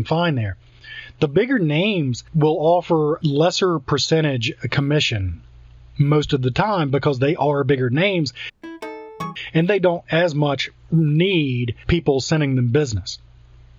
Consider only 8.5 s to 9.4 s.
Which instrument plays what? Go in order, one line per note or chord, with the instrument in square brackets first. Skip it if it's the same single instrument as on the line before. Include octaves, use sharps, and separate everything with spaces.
[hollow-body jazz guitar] E4
[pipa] D#4 [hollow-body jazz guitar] A4
[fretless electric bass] E3 F3 G3 [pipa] G#4 C#6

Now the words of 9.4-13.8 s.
and they don't as much need people sending them business.